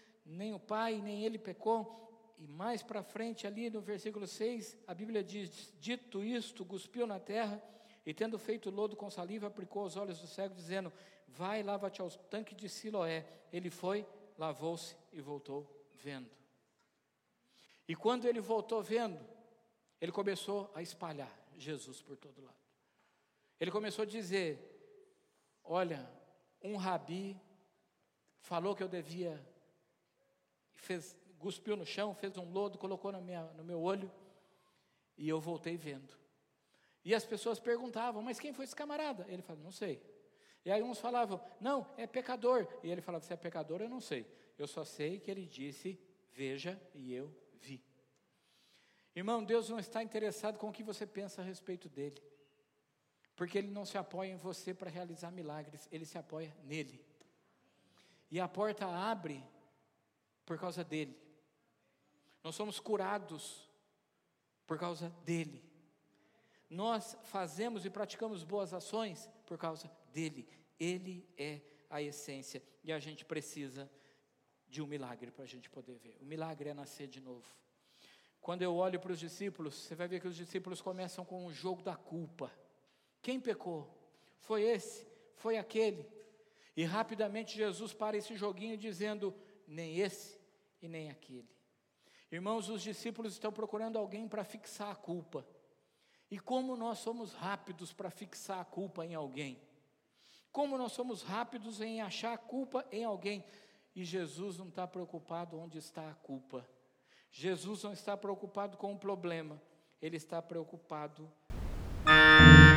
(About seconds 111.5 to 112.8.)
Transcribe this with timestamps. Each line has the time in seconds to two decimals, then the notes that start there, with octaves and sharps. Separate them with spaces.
112.07 D#3 D#6 A6
112.39 E2 D3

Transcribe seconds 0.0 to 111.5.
nem o Pai, nem ele pecou. E mais para frente, ali no versículo 6, a Bíblia diz: Dito isto, cuspiu na terra e, tendo feito lodo com saliva, aplicou os olhos do cego, dizendo: Vai, lava-te ao tanque de Siloé. Ele foi, lavou-se e voltou vendo. E quando ele voltou vendo, ele começou a espalhar Jesus por todo lado. Ele começou a dizer: Olha, um rabi falou que eu devia, fez, cuspiu no chão, fez um lodo, colocou na minha, no meu olho, e eu voltei vendo. E as pessoas perguntavam: Mas quem foi esse camarada? Ele falou: Não sei. E aí uns falavam: Não, é pecador. E ele falava: Se é pecador, eu não sei. Eu só sei que ele disse: Veja, e eu vi. Irmão, Deus não está interessado com o que você pensa a respeito dele. Porque ele não se apoia em você para realizar milagres, ele se apoia nele. E a porta abre por causa dele. Nós somos curados por causa dele. Nós fazemos e praticamos boas ações por causa dele. Ele é a essência e a gente precisa de um milagre para a gente poder ver. O milagre é nascer de novo. Quando eu olho para os discípulos, você vai ver que os discípulos começam com o jogo da culpa. Quem pecou? Foi esse? Foi aquele? E rapidamente Jesus para esse joguinho dizendo: nem esse e nem aquele. Irmãos, os discípulos estão procurando alguém para fixar a culpa. E como nós somos rápidos para fixar a culpa em alguém. Como nós somos rápidos em achar a culpa em alguém. E Jesus não está preocupado onde está a culpa. Jesus não está preocupado com o problema, ele está preocupado